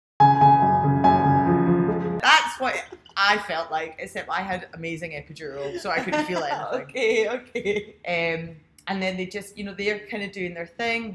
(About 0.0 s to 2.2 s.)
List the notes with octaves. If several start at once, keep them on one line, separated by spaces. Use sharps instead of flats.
C#3 G#5
C#3 G#5
F#2
C#3
F#2 G#5
C#3
F3
F3
G#3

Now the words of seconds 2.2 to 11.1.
That's what I felt like, except I had amazing epidural, so I couldn't feel anything. okay. Okay. Um, and then they just, you know, they're kind of doing their thing.